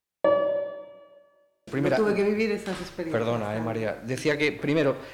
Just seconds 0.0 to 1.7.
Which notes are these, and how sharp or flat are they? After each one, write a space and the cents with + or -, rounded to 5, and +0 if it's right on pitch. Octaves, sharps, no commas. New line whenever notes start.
D5 -40